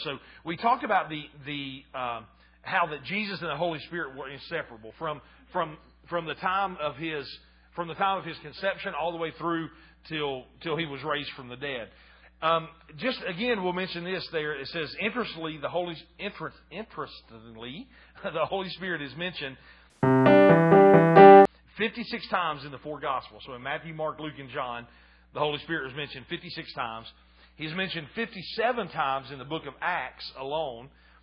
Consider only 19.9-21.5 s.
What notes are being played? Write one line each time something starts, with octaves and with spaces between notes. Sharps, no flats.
C3
G3 D4
E3
G3 D4 G4
E3
G3 D4 G4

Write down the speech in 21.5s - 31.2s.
56 times in the four Gospels. So in Matthew, Mark, Luke, and John, the Holy Spirit is mentioned 56 times. He's mentioned 57 times in the book of Acts alone.